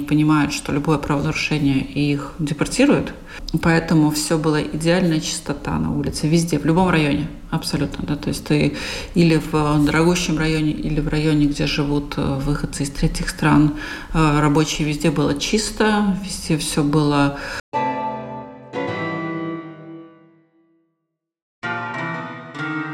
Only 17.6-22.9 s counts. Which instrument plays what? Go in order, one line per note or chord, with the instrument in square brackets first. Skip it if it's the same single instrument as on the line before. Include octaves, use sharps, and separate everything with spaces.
[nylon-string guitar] D2 C3 B4 D5 A5
D3 F#3 C#4 F4 B4
D#3 E3 G3
[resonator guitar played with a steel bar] A#2 F3 G4
C3 E3
B3
D3 D#3